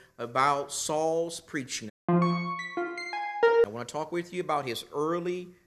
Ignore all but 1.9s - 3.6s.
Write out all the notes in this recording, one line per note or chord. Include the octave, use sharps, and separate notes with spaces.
F3
C#6
B6
F4
C7
G#5
A#4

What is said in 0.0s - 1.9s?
about Saul's preaching.